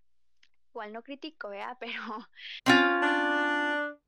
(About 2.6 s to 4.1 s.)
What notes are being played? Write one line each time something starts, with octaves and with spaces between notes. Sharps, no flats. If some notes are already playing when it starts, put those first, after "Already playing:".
C4 C#4 F4
D4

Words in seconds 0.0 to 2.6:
igual no critico, ¿verdad? Pero,